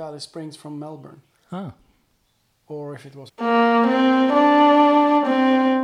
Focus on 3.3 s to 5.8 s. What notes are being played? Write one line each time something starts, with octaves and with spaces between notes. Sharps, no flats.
A#3
C4
D4
C4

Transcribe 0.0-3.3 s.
Alice Springs from Melbourne, ah, or if it was